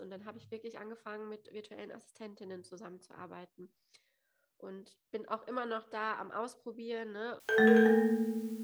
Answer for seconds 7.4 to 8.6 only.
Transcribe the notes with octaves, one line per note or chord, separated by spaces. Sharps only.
A4
A3
A#4
A4
A#3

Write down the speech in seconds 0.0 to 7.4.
Und dann habe ich wirklich angefangen, mit virtuellen Assistentinnen zusammenzuarbeiten. Und bin auch immer noch da am Ausprobieren ne?